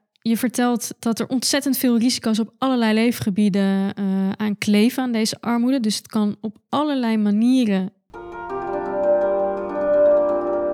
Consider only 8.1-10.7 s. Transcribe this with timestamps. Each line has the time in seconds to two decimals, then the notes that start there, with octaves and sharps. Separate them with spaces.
8.13 F3 A#4
8.32 F3 A#4
8.49 C3 G4
8.62 F4
8.67 G3
8.73 D4
8.85 G3 C4
9.03 A#2 C5
9.21 G3 A#4
9.39 G3
9.57 F3 F4
9.69 D4
9.75 C3
9.81 D4
9.93 G3 C4
10.05 A#3
10.11 G3
10.17 A#3
10.29 A#2 C4
10.41 F4
10.47 G3
10.53 A#4